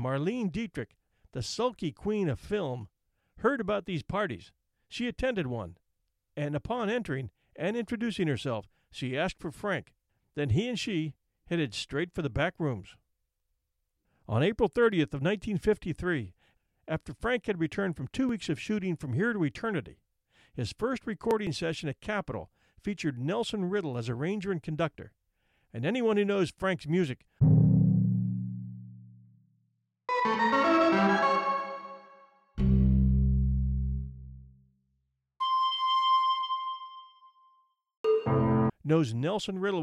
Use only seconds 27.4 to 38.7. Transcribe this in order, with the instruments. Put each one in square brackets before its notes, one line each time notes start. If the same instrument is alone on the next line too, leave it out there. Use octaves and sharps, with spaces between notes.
[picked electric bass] A#2 D#3 F#3 C4
[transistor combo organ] B4
A3
A#5
C#4
E4
E4
G3
G#5
C#5
[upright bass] C2 G3
[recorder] C6
[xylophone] A4
[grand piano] F1 A2 C4